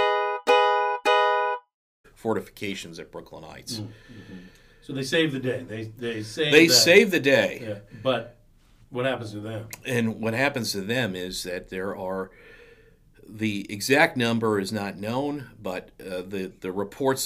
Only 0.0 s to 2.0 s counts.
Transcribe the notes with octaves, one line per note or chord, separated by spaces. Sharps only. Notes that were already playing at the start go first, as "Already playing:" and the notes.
Already playing: G#4 B4 D#5
G#4 B4 D#5
G#4 B4 D#5